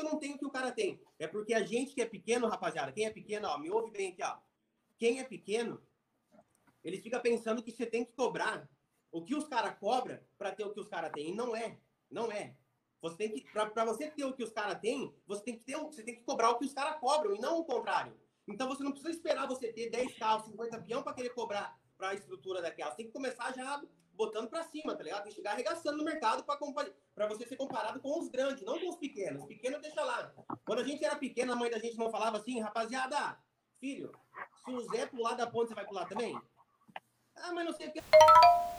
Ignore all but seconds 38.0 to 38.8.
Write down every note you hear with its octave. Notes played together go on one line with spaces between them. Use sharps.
D#5
A#5
E6
B5
F5